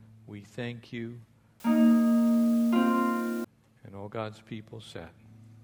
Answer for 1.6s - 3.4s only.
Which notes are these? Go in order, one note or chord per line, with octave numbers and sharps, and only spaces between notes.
A#3 D#4
C4 F4